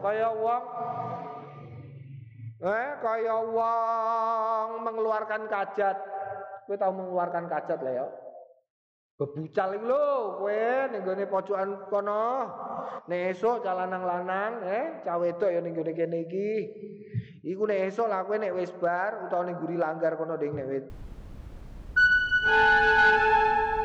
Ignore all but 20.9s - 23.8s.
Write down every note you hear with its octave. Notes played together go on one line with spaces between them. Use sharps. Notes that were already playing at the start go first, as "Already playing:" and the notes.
F#6
A4 G#5 A5